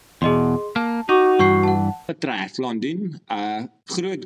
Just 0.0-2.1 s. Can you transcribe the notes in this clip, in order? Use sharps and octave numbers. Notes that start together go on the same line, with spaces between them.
E2 B2 G#4 D#5 C6
A#3 A5
D#4 F#4 F#5 C#6 D6
G2 E3 C#6 G6 C7
F#5 A5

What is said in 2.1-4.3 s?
'n triathlon doen. Uh groot